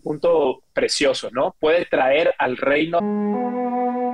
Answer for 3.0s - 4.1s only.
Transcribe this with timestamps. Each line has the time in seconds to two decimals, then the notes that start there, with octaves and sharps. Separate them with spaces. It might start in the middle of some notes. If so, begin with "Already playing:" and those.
Already playing: G#3
3.34 B3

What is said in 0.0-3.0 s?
punto precioso, ¿no? Puede traer al reino